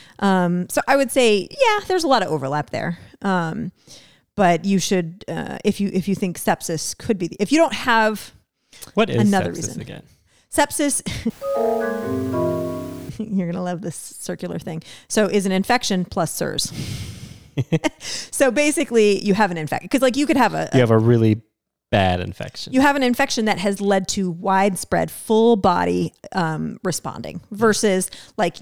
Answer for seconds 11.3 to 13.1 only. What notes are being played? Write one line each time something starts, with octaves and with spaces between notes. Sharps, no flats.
C#5 D#6
A#3 A4 A#4 E5 F5 G#5
G#3 C6 D6 F#6 G#6
G2 A#2 C4
E3 F4 D#5 B5 C#6
D4